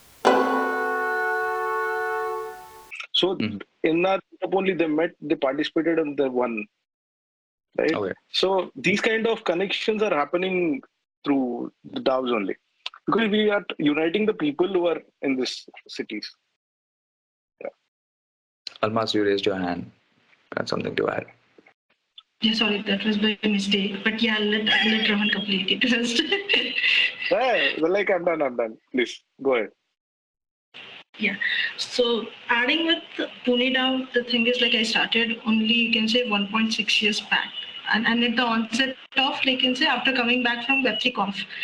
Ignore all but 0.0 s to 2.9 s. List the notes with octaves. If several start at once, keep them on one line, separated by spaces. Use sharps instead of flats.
C4 F#4 A4 B4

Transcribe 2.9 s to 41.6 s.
So mm-hmm. in that only they met they participated and they won right? Okay. so these kind of connections are happening through the DAOs only because we are uniting the people who are in these cities. Yeah. Almas you raised your hand. That's something to add yeah, sorry, that was by mistake. But yeah, I'll let I'll let Rohan complete it first. yeah, well, like I'm done, I'm done. Please go ahead. Yeah. So adding with Pune DAO, the thing is like I started only you can say 1.6 years back. And, and at the onset of, like, can say, after coming back from Web3 Conf,